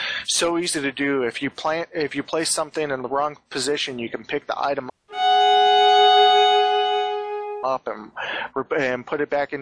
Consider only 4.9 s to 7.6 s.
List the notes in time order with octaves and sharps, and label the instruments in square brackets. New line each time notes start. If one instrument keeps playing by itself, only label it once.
[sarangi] G#4 [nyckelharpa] F#5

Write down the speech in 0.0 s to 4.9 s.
so easy to do. If you plant, if you place something in the wrong position, you can pick the item